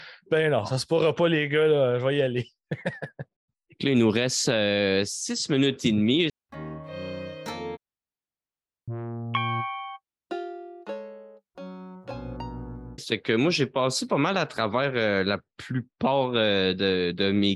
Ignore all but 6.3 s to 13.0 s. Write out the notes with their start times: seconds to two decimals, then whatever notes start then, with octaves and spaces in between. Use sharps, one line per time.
6.52 D#2 D#3 C#4
6.86 F#2 C5 D#5
7.46 F2 A#3 A4
8.88 A#2
9.35 G5 C#6
10.31 F4 G4
10.87 G#3 A4 C#5
11.58 F#3 C#4
12.08 A#1 B2 C#4 C5 G#5
12.40 A#5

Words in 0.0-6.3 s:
ben non, ça se pourra pas, les gars, là. Je vais y aller. il nous reste euh, six minutes et demie.